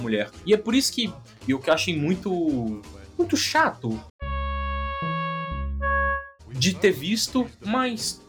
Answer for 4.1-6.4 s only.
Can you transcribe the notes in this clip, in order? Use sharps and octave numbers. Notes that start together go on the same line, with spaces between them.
C#2 C#5
E3
C#2
C#5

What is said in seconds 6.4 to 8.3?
de ter visto, mas